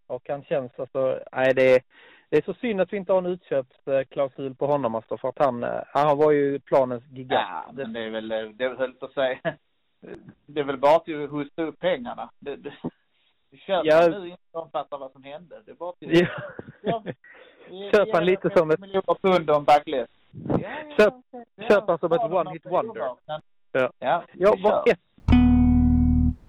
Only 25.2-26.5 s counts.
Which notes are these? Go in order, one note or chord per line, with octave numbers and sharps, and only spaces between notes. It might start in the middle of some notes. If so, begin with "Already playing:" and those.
D#1 B3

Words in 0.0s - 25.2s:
Och han känns alltså, nej det är, det är så synd att vi inte har en utköpsklausul på honom alltså för att han, han var ju planens gigant. Ja, men det är väl, det är väl att säga, det är väl bara till att hosta upp pengarna. Det, det, Köp ja. nu inte omfattar vad som hände. Det är bara till... Ja. ja. Köp han lite som ett... miljoner pund en backless. Ja, Köp, ja. köp han som ett one hit wonder. Ja. ja jag, har bara ett,